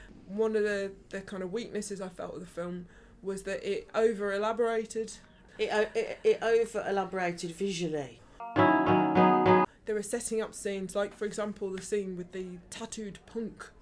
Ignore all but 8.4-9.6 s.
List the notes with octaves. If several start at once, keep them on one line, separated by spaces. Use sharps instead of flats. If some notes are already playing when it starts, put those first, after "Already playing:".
Already playing: A#3
D#3 F#3 C#4 E4
D#3 F#3 C#4 E4
F#3 B3 D#4 G#4
F#3 B3 D#4 G#4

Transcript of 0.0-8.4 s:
one of the the kind of weaknesses I felt with the film was that it over elaborated it, it, it over elaborated visually